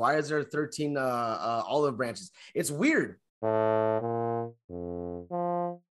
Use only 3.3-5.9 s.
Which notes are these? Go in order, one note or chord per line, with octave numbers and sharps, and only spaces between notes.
A2
A#2
F2
F3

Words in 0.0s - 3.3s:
Why is there 13 uh, uh, olive branches? It's weird.